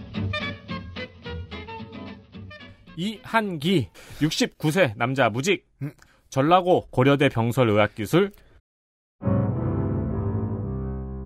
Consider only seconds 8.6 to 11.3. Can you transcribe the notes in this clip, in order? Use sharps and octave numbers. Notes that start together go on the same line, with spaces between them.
B1 E2 G#2 C3 F#3 C#4
F1 D2 G2 C3 E3 A3
A1 G2
C2